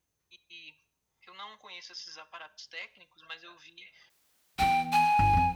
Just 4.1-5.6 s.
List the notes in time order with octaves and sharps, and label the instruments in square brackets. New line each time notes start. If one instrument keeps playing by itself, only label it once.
[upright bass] E3 B3 [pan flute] G5
[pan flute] G#5
[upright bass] G1
F2 C4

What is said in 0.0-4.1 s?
E eu não conheço esses aparatos técnicos, mas eu vi